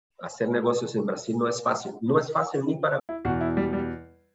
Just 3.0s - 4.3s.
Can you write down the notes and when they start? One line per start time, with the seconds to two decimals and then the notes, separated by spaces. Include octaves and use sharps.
3.09 E4
3.25 E2 B2 F#4
3.41 E4
3.57 G3
3.73 G3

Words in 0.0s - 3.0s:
Hacer negocios en Brasil no es fácil. No es fácil ni para